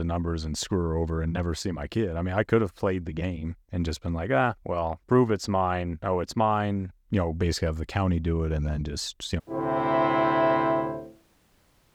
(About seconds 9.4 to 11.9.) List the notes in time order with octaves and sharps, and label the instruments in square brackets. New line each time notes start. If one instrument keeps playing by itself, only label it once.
[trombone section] D2 A2 C3 E4 C5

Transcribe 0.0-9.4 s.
the numbers and screw her over and never see my kid. I mean, I could have played the game and just been like, ah, well, prove it's mine. Oh, it's mine you know, basically have the county do it and then just, you